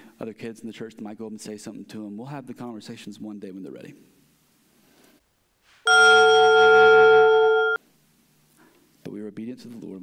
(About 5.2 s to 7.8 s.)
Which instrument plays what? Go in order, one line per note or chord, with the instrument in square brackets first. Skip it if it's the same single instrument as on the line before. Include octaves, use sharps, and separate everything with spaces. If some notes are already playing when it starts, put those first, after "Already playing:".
[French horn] A4 [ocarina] F#5 [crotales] F6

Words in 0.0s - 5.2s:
other kids in the church that might go up and say something to them. We'll have the conversations one day when they're ready.